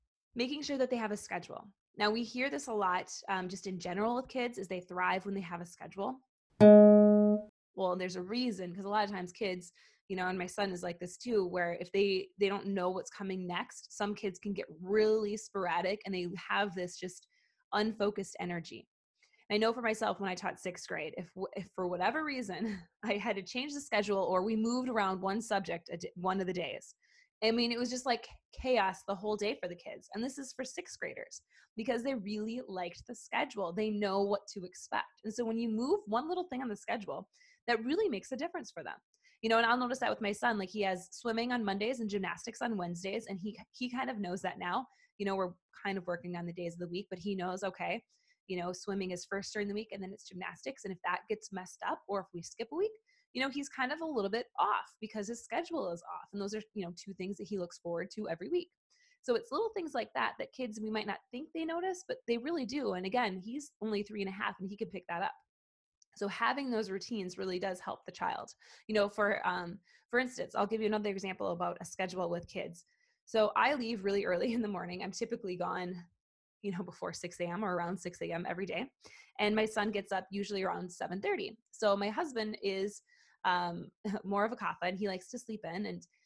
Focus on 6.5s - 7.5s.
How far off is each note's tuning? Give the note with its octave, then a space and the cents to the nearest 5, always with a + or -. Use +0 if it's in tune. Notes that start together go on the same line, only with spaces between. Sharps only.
G#3 +10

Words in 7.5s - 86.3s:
Well, there's a reason because a lot of times kids you know and my son is like this too where if they they don't know what's coming next some kids can get really sporadic and they have this just unfocused energy. I know for myself when I taught sixth grade, if, if for whatever reason I had to change the schedule or we moved around one subject one of the days, I mean, it was just like chaos the whole day for the kids. And this is for sixth graders because they really liked the schedule. They know what to expect. And so when you move one little thing on the schedule, that really makes a difference for them you know and i'll notice that with my son like he has swimming on mondays and gymnastics on wednesdays and he he kind of knows that now you know we're kind of working on the days of the week but he knows okay you know swimming is first during the week and then it's gymnastics and if that gets messed up or if we skip a week you know he's kind of a little bit off because his schedule is off and those are you know two things that he looks forward to every week. So it's little things like that that kids we might not think they notice but they really do and again he's only three and a half and he could pick that up. So having those routines really does help the child. You know for um, for instance i'll give you another example about a schedule with kids. So i leave really early in the morning i'm typically gone you know before 6 a.m or around 6 a.m every day and my son gets up usually around 7.30 so my husband is um, more of a kapha and he likes to sleep in and